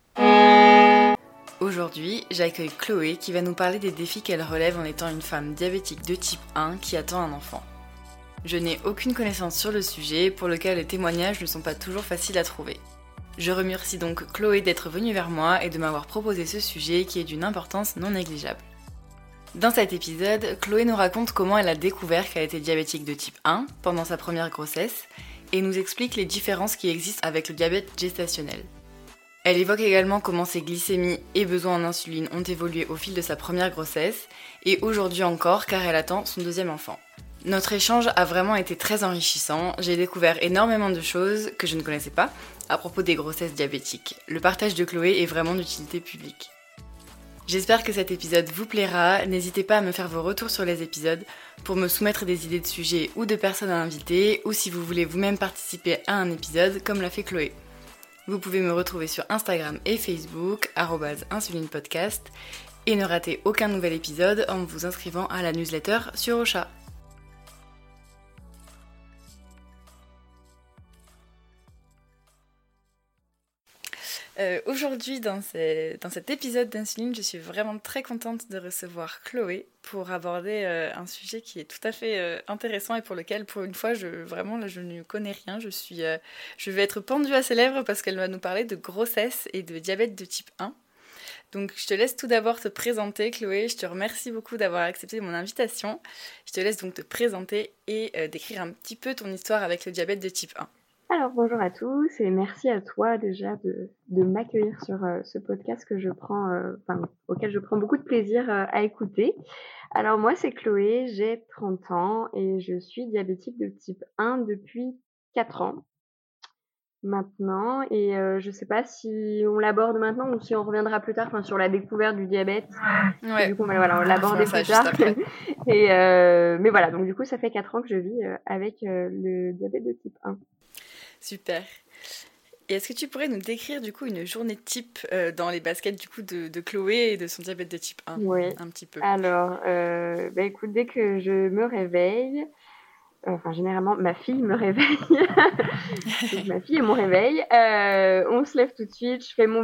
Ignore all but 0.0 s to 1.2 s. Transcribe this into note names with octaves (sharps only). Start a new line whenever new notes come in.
G#3 B3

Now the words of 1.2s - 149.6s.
Aujourd'hui, j'accueille Chloé qui va nous parler des défis qu'elle relève en étant une femme diabétique de type 1 qui attend un enfant. Je n'ai aucune connaissance sur le sujet pour lequel les témoignages ne sont pas toujours faciles à trouver. Je remercie donc Chloé d'être venue vers moi et de m'avoir proposé ce sujet qui est d'une importance non négligeable. Dans cet épisode, Chloé nous raconte comment elle a découvert qu'elle était diabétique de type 1 pendant sa première grossesse et nous explique les différences qui existent avec le diabète gestationnel. Elle évoque également comment ses glycémies et besoins en insuline ont évolué au fil de sa première grossesse et aujourd'hui encore car elle attend son deuxième enfant. Notre échange a vraiment été très enrichissant, j'ai découvert énormément de choses que je ne connaissais pas à propos des grossesses diabétiques. Le partage de Chloé est vraiment d'utilité publique. J'espère que cet épisode vous plaira, n'hésitez pas à me faire vos retours sur les épisodes pour me soumettre des idées de sujets ou de personnes à inviter ou si vous voulez vous-même participer à un épisode comme l'a fait Chloé. Vous pouvez me retrouver sur Instagram et Facebook, insulinepodcast, et ne ratez aucun nouvel épisode en vous inscrivant à la newsletter sur Ocha. Euh, Aujourd'hui, dans, cet épisode d'Insuline, je suis vraiment très contente de recevoir Chloé pour aborder euh, un sujet qui est tout à fait euh, intéressant et pour lequel, pour une fois, je, vraiment, je ne connais rien. Je, suis, je vais être pendue à ses lèvres parce qu'elle va nous parler de grossesse et de diabète de type 1. Donc, je te laisse tout d'abord te présenter, Chloé. Je te remercie beaucoup d'avoir accepté mon invitation. Je te laisse donc te présenter et décrire un petit peu ton histoire avec le diabète de type 1. Alors bonjour à tous et merci à toi déjà de, de m'accueillir sur euh, ce podcast que je prends, euh, enfin, auquel je prends beaucoup de plaisir euh, à écouter. Alors moi c'est Chloé, j'ai 30 ans et je suis diabétique de type 1 depuis 4 ans maintenant. Et je sais pas si on l'aborde maintenant ou si on reviendra plus tard enfin sur la découverte du diabète. Ouais. du coup voilà on l'aborder plus tard. et mais voilà donc du coup ça fait 4 ans que je vis avec le diabète de type 1 Super. Et est-ce que tu pourrais nous décrire du coup une journée type euh, dans les baskets du coup de, de, Chloé et de son diabète de type 1 Oui. Un petit peu. Alors, euh, bah, écoute, dès que je me réveille, enfin généralement ma fille me réveille, ma fille est mon réveil, euh, on se lève tout de suite, je fais mon